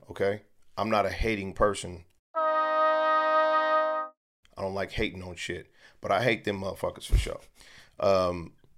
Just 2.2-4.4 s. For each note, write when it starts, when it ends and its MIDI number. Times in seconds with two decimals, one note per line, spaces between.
2.36 4.06 60
2.36 4.06 63
2.36 4.06 75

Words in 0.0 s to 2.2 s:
Okay? I'm not a hating person.